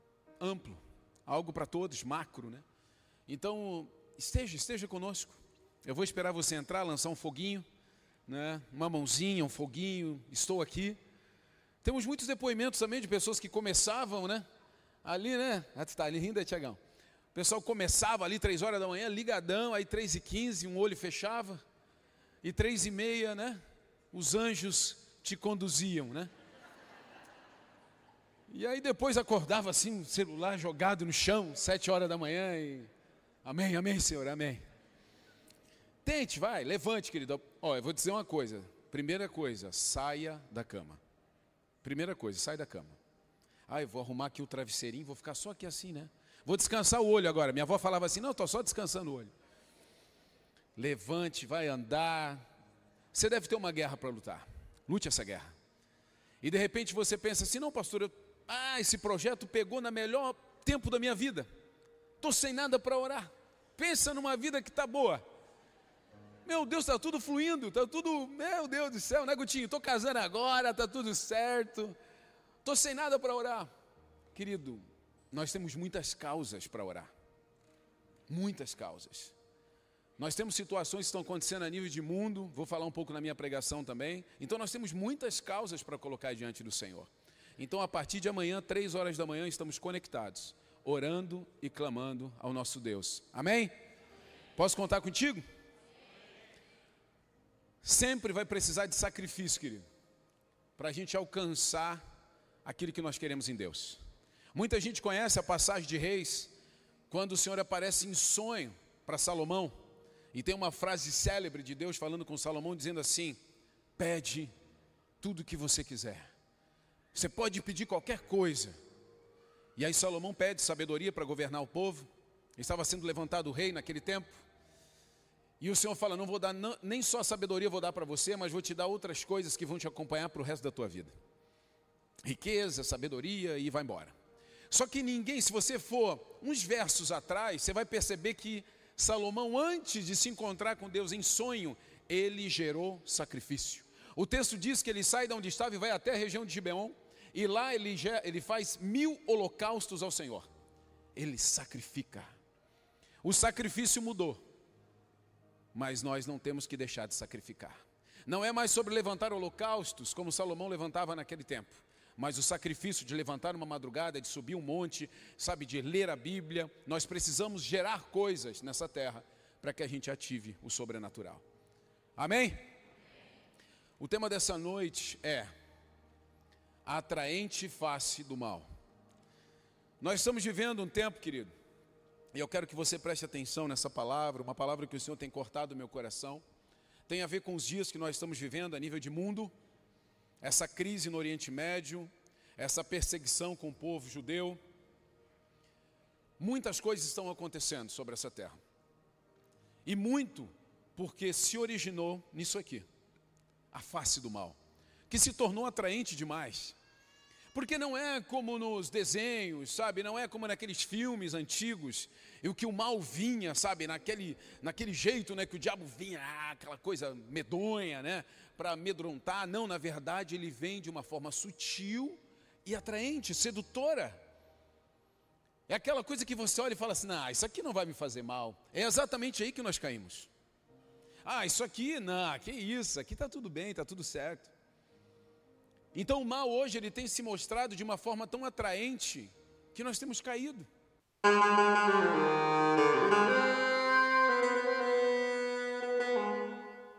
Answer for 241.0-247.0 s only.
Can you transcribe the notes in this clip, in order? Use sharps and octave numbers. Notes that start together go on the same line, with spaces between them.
G#3
G#3
G#3
G#3
G3
F3
D#3
D3
C3
G3
G#3
C4
B3
B3
B3
C4
B3
B3
B3
G#3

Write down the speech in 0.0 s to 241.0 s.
amplo, algo para todos, macro, né? Então, esteja, esteja conosco. Eu vou esperar você entrar, lançar um foguinho, né? uma mãozinha, um foguinho. Estou aqui. Temos muitos depoimentos também de pessoas que começavam, né? Ali, né? Ah, está ali rindo, é, Tiagão? O pessoal começava ali três horas da manhã, ligadão, aí três e quinze, um olho fechava, e três e meia, né? Os anjos te conduziam, né? E aí depois acordava assim, celular jogado no chão, sete horas da manhã e Amém, amém, Senhor, amém. Tente, vai, levante, querido. Ó, eu vou dizer uma coisa. Primeira coisa, saia da cama. Primeira coisa, sai da cama. Ah, eu vou arrumar aqui o travesseirinho, vou ficar só aqui assim, né? Vou descansar o olho agora. Minha avó falava assim: não, estou só descansando o olho. Levante, vai andar. Você deve ter uma guerra para lutar. Lute essa guerra. E de repente você pensa assim: não, pastor, eu... ah, esse projeto pegou na melhor tempo da minha vida. Estou sem nada para orar. Pensa numa vida que está boa. Meu Deus, está tudo fluindo, está tudo, meu Deus do céu, né, Gutinho? Estou casando agora, está tudo certo. Estou sem nada para orar. Querido, nós temos muitas causas para orar. Muitas causas. Nós temos situações que estão acontecendo a nível de mundo, vou falar um pouco na minha pregação também. Então nós temos muitas causas para colocar diante do Senhor. Então a partir de amanhã, três horas da manhã, estamos conectados orando e clamando ao nosso Deus. Amém? Posso contar contigo? Sempre vai precisar de sacrifício, querido, para a gente alcançar aquilo que nós queremos em Deus. Muita gente conhece a passagem de Reis, quando o Senhor aparece em sonho para Salomão, e tem uma frase célebre de Deus falando com Salomão, dizendo assim: Pede tudo o que você quiser. Você pode pedir qualquer coisa, e aí Salomão pede sabedoria para governar o povo. Estava sendo levantado o rei naquele tempo. E o Senhor fala: Não vou dar nem só sabedoria vou dar para você, mas vou te dar outras coisas que vão te acompanhar para o resto da tua vida. Riqueza, sabedoria e vai embora. Só que ninguém, se você for uns versos atrás, você vai perceber que Salomão, antes de se encontrar com Deus em sonho, ele gerou sacrifício. O texto diz que ele sai de onde estava e vai até a região de Gibeon, e lá ele, ele faz mil holocaustos ao Senhor. Ele sacrifica. O sacrifício mudou mas nós não temos que deixar de sacrificar. Não é mais sobre levantar holocaustos, como Salomão levantava naquele tempo, mas o sacrifício de levantar uma madrugada, de subir um monte, sabe, de ler a Bíblia. Nós precisamos gerar coisas nessa terra para que a gente ative o sobrenatural. Amém? O tema dessa noite é a atraente face do mal. Nós estamos vivendo um tempo, querido, e eu quero que você preste atenção nessa palavra, uma palavra que o Senhor tem cortado o meu coração. Tem a ver com os dias que nós estamos vivendo a nível de mundo, essa crise no Oriente Médio, essa perseguição com o povo judeu. Muitas coisas estão acontecendo sobre essa terra. E muito porque se originou nisso aqui, a face do mal, que se tornou atraente demais. Porque não é como nos desenhos, sabe? Não é como naqueles filmes antigos, e o que o mal vinha, sabe? Naquele, naquele jeito, né? Que o diabo vinha, ah, aquela coisa medonha, né? Para amedrontar. Não, na verdade, ele vem de uma forma sutil e atraente, sedutora. É aquela coisa que você olha e fala assim: não, isso aqui não vai me fazer mal. É exatamente aí que nós caímos. Ah, isso aqui, não, que isso, aqui está tudo bem, está tudo certo. Então o mal hoje ele tem se mostrado de uma forma tão atraente que nós temos caído.